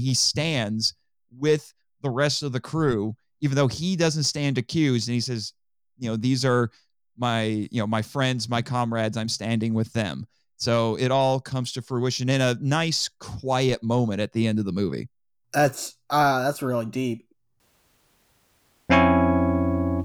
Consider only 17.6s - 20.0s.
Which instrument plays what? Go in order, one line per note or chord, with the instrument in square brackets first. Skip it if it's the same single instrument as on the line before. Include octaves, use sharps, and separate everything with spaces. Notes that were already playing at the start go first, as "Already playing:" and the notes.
[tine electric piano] F2 C4 C#4 E4 G#5 C#6